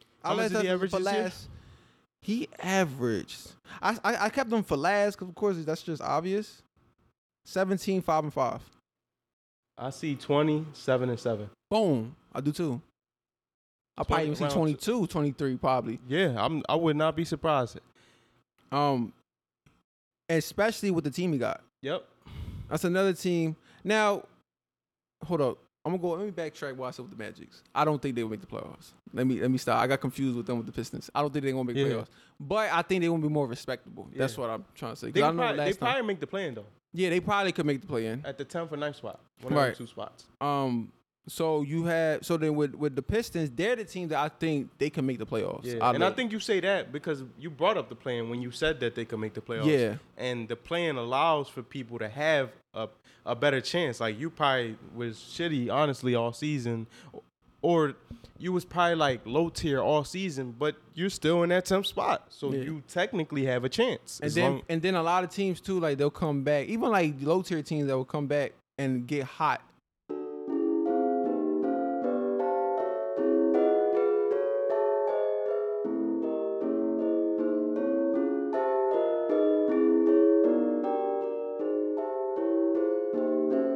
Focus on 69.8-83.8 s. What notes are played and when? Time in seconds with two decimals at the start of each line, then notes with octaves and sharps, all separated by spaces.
70.09 D4 F#4 A4
70.48 C#4 E4 G#4
70.86 C4 F4 G#4 C5 F5
71.24 A#3 D#4 G4 B4
71.62 C#4 F4 A4 C5 F5
72.02 B3 D4 G4 B4 D5
72.39 G4 C5 F5 A5
72.78 F#4 A4 C#5 E5
73.17 C4 E4 G#4 C#5
73.54 F4 G#4 B4 D#5 F#5
73.93 F4 G#4 B4
74.31 F#4 A4 C#5
74.70 G#4 C#5 E5 A5
75.07 G#4 C5 D#5 G#5
75.46 G#4 B4 E5
75.85 A3 C4 E4 A4
76.22 G4 A#4 D#5
76.61 A#3 C#4 E4 G#4 C#5
76.99 E4 G#4 C5 D#5
77.38 A#3 D#4 G#4 C5
77.76 C4 E4 A4 C#5
78.14 C#4 F4 G#4
78.53 G4 C5 E5 A5
78.91 F4 A#4 D#5
79.29 D#4 G#4 B4 D#5
79.68 C4 E4 G#4
80.06 E4 G#4 C#5
80.44 B3 D#4 F#4 A#4 D5
80.83 D4 G4 A#4 D5 G5
81.21 F#4 A#4 D5
81.59 D#4 G#4 C5
81.97 G4 C5 E5 A5
82.36 E4 G4 A#4 C#5
82.75 F4 G#4 C5
83.13 A#3 D#4 G4 C5
83.50 C#4 F#4 A4 C5 E5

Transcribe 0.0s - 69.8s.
How much did he average for year? last. He averaged. I, I I kept him for last because of course that's just obvious. 17, 5, and 5. I see 20, 7, and 7. Boom. I do too. I probably even see round 22, 23 probably. Yeah, I'm. I would not be surprised. Um, especially with the team he got. Yep. That's another team. Now, hold up. I'm gonna go. Let me backtrack. I said with the Magics. I don't think they will make the playoffs. Let me let me stop. I got confused with them with the Pistons. I don't think they're gonna make Yeah. playoffs. But I think they gonna be more respectable. That's what I'm trying to say. They, I could know probably, they probably make the plan though Yeah, they probably could make the play in. at the 10th or 9th spot. One Right. of the two spots. Um. So you have so then with with the Pistons, they're the team that I think they can make the playoffs. Yeah, I and I think you say that because you brought up the plan when you said that they could make the playoffs. Yeah. and the plan allows for people to have a a better chance. Like you probably was shitty, honestly, all season, or you was probably like low tier all season, but you're still in that 10th spot, so Yeah. you technically have a chance. And then long- and then a lot of teams too, like they'll come back. Even like low tier teams that will come back and get hot